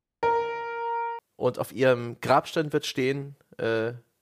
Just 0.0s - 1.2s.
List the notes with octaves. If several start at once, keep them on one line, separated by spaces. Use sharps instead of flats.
A#4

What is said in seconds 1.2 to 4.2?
und auf ihrem Grabstein wird stehen, äh,